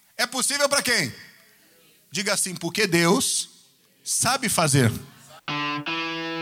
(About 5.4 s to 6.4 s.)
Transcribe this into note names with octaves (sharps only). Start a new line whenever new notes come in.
D3
E3